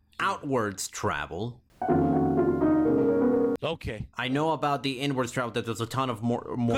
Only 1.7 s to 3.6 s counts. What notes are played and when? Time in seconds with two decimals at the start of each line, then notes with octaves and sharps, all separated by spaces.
1.82 F#5
1.88 F2 D#3 A#3 C#4 F4 F5
2.13 F#4 F#5
2.37 F4 F5
2.61 D#4 D#5
2.85 B2 G#3 C#4 A#4
2.98 A#4
3.09 C#4 C#5
3.21 B3 B4
3.33 A#4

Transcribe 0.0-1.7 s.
outwards travel.